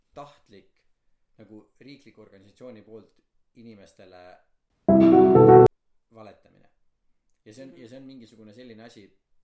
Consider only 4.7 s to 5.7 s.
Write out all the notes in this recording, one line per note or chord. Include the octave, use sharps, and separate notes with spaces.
C2 E4
F#4
B2 A4
F#4